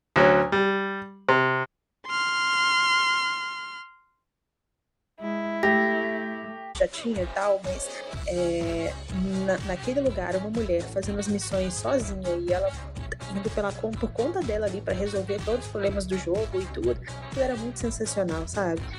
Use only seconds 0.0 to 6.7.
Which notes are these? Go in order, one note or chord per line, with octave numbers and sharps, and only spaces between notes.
D2 F#3 C#4
G3
C3
C6 F6
G#3 E4
A3 G4 A#6